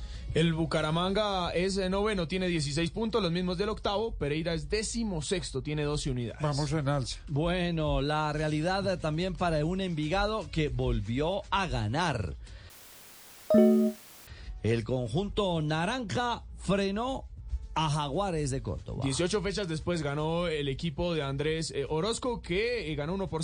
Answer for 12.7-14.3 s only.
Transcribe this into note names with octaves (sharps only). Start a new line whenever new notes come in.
A3 F#4 D#5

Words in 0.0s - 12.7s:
El Bucaramanga es noveno, tiene 16 puntos, los mismos del octavo. Pereira es décimo sexto, tiene 12 unidades. Vamos en alza. Bueno, la realidad también para un Envigado que volvió a ganar.